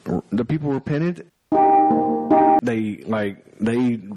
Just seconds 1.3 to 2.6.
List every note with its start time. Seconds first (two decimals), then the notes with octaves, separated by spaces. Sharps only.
1.52 D#4 G4
1.91 A#3
2.31 D#4 G4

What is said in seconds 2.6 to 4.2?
They like they